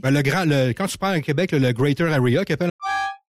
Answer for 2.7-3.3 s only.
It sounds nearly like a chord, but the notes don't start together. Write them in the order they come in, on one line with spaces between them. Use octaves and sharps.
D6 G5 G#5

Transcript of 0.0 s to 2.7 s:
Ben, le grand, le, quand tu parles à Québec, le, le Greater Area, qui appelle